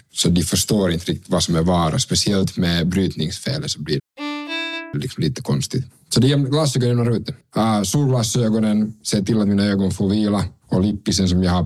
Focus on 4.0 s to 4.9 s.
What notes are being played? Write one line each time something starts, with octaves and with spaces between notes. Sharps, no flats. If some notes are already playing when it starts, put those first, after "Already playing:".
D4
E4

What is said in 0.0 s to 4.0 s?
Så de förstår inte riktigt vad som är vad och speciellt med brytningsfelet så blir